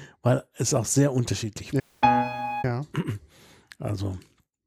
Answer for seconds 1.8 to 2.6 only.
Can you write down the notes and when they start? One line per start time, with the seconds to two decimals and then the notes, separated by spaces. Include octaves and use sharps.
2.03 B2 G#5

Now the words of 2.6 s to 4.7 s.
Ja, Also,